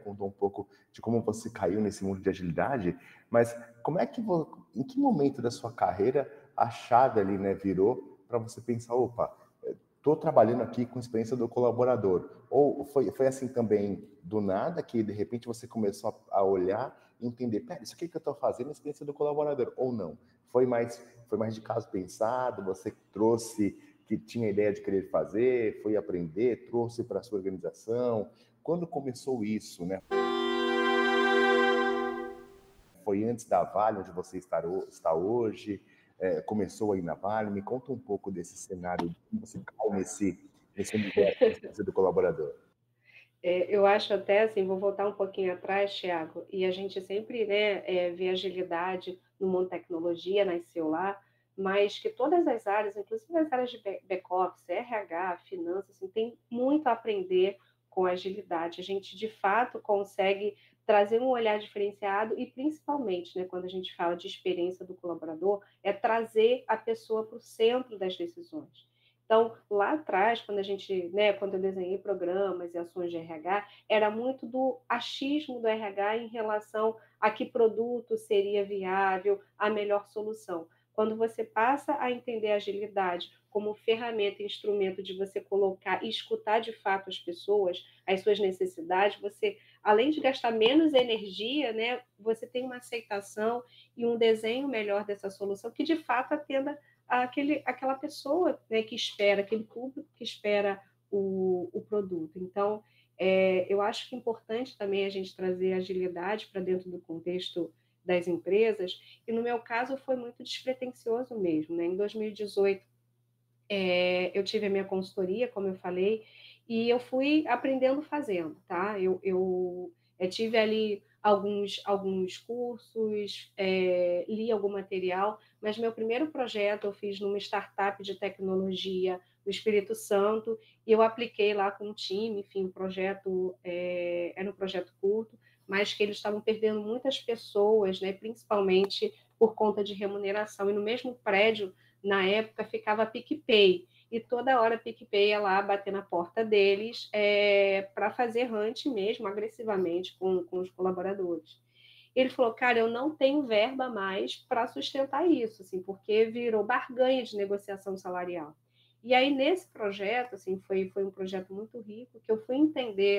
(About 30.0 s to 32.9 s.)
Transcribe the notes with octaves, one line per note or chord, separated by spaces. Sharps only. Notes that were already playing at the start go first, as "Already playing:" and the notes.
B3 F4 G4